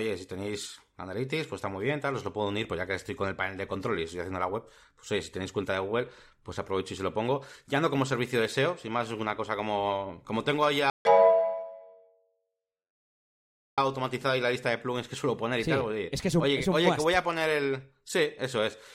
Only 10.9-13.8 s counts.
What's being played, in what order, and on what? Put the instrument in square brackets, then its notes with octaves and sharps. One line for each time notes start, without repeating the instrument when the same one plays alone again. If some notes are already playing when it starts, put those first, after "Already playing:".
[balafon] A#4 C#5 E5 G#5 B5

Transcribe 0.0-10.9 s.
Oye, si tenéis Analytics, pues está muy bien, tal, os lo puedo unir, pues ya que estoy con el panel de control y estoy haciendo la web, pues oye, si tenéis cuenta de Google, pues aprovecho y se lo pongo. Ya no como servicio de SEO, sin más es una cosa como, como tengo ya